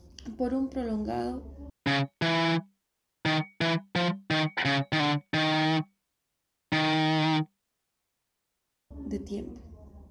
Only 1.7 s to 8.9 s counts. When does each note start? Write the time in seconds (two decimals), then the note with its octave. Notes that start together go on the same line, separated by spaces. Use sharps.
1.87 C#3
2.22 E3
3.26 D#3
3.61 E3
3.96 F3
4.31 D#3
4.65 C#3
4.93 D#3
5.00 D3
5.34 D#3
6.73 D#3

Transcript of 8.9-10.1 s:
de tiempo.